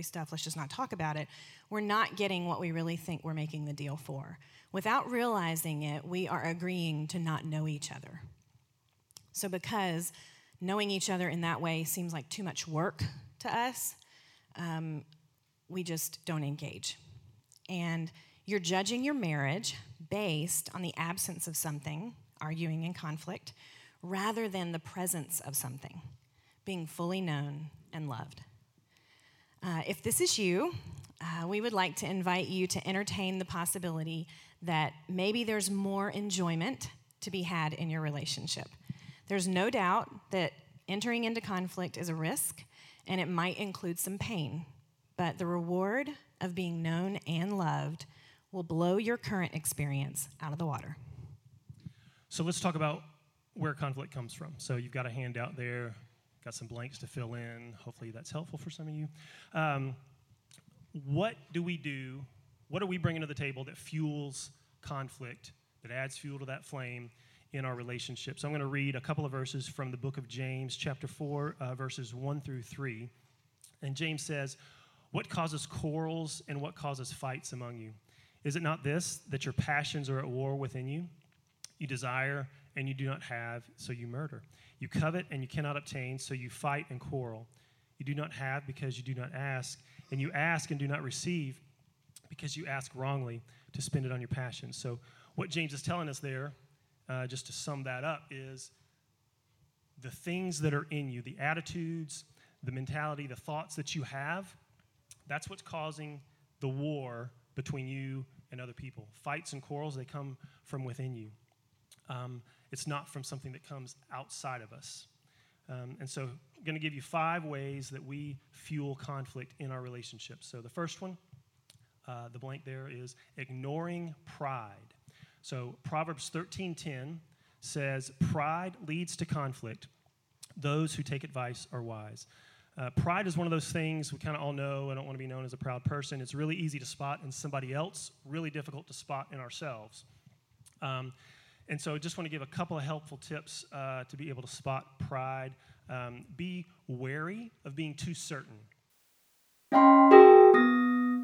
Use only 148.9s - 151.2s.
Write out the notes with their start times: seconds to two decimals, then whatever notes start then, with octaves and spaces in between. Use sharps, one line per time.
149.72 C#4 D#5 F5 G5 B5 C6
150.11 F#4 G#4 A#4 G5 D#6 A#6
150.54 B3 D#6 A#6